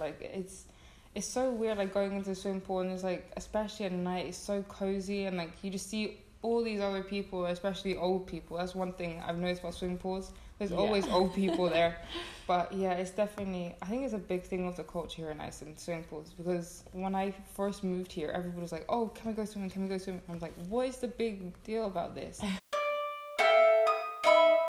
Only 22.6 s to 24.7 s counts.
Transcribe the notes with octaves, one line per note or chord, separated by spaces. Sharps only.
D5
A4 E5 F5 G5
D#6
D#4 E5 B5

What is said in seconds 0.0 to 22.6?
Like it's, it's so weird. Like going into the swimming pool and it's like, especially at night, it's so cozy and like you just see all these other people, especially old people. That's one thing I've noticed about swimming pools. There's Yeah. always old people there, but yeah, it's definitely. I think it's a big thing of the culture here in Iceland, swimming pools. Because when I first moved here, everybody was like, "Oh, can we go swimming? Can we go swimming?" I was like, "What is the big deal about this?"